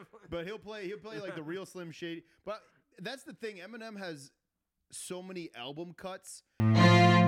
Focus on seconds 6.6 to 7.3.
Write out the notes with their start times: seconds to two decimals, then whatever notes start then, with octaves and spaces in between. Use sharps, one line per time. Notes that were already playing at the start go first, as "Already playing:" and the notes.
Already playing: A2
6.77 F3 F4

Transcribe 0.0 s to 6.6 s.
but he'll play. He'll play like the real Slim Shady. But that's the thing. Eminem has so many album cuts